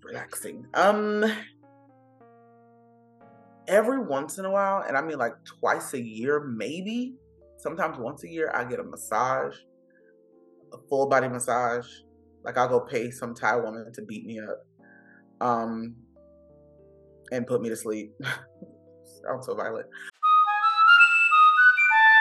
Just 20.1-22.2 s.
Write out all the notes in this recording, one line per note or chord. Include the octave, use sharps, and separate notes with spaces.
D#6
G#5
E6
F6
E7
D#6
F#6
D7
A5